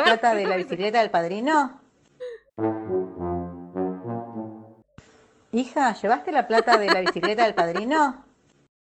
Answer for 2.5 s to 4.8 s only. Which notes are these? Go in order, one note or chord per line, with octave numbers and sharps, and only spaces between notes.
A2
F#2
F2
F#2
A#2
A2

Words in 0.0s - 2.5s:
plata de la bicicleta del padrino?